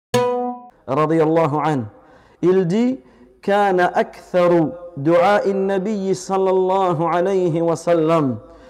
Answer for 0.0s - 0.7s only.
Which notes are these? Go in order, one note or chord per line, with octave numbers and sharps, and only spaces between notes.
B3